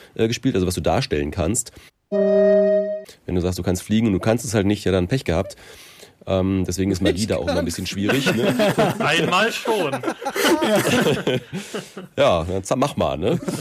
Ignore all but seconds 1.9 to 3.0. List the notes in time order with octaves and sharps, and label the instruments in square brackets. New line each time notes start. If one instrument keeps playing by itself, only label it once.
[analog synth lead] G3 [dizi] D#5